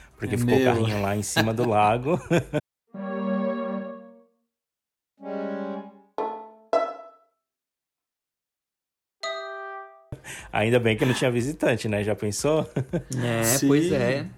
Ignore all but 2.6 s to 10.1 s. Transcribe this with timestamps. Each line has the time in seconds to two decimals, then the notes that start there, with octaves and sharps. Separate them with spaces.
2.94 G3 A#3 C#5
5.20 G3 G#3 C#4
6.18 A3
6.73 E5
9.23 G4 E5 D#6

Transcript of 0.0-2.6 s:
porque ficou o Meu. carrinho lá em cima do lago.